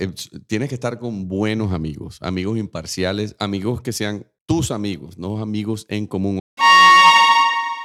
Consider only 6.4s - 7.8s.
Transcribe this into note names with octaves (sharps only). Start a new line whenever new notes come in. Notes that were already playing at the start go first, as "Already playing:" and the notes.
A#5 C#6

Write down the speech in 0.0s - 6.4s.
eh, Tienes que estar con buenos amigos, amigos imparciales, amigos que sean tus amigos, no amigos en común.